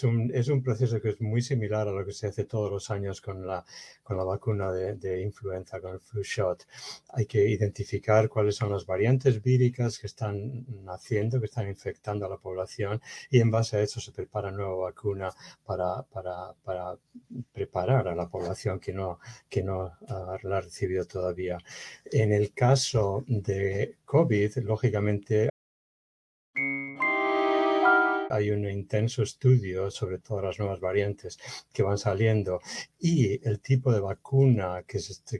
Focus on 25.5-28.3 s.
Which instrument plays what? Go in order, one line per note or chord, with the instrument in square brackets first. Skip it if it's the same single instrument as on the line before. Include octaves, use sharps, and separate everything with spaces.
[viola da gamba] C#3 [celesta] C7 C#7
[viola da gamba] D#4 E4 G4 [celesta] C6 C7
[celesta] F#5 B5 F6